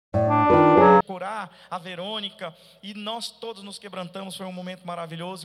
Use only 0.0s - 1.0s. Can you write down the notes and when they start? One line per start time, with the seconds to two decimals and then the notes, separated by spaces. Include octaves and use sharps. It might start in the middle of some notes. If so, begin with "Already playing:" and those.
0.14 A2 D5
0.29 D4
0.50 D#3 F4 B4
0.77 C#3 F#3 G#4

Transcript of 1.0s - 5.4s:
curar a Verônica, e nós todos nos quebrantamos, foi um momento maravilhoso.